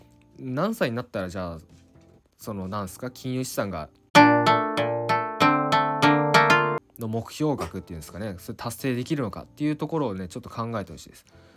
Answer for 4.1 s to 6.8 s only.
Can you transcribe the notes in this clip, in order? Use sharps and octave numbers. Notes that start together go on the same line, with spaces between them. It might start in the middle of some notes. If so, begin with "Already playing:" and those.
A#2 D4
A3
A#2
A3
D3 C4
A3
D3 A#3
A3 A#3
F4